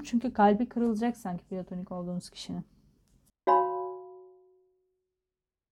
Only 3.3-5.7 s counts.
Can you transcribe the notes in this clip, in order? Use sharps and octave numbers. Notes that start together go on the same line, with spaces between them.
F#4 C#5 F5 G#5 B5 C6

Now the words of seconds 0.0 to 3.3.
Çünkü kalbi kırılacak sanki platonik olduğunuz kişinin.